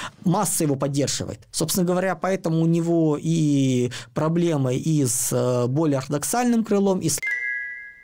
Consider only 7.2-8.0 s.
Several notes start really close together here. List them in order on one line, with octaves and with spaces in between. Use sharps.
C7 G#6 B6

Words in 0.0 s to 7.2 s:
масса его поддерживает. Собственно говоря, поэтому у него и проблемы и с э, более ортодоксальным крылом, и с